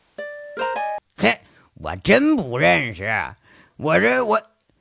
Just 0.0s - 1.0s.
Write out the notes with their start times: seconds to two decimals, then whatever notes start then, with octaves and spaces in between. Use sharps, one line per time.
0.18 D5
0.57 A#4 C5 A#5
0.75 D5 D#5 G#5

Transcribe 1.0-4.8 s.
：“嘿，我真不认识，我这我。”